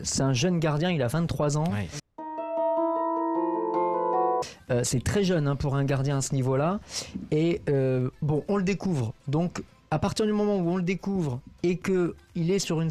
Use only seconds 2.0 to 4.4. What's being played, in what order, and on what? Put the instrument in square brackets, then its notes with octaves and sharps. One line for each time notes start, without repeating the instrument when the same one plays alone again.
[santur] D#4
E5
D#4
E4
A#4
A#4
F3
A3
F3
B4
F#4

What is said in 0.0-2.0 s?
C'est un jeune gardien, il a 23 ans.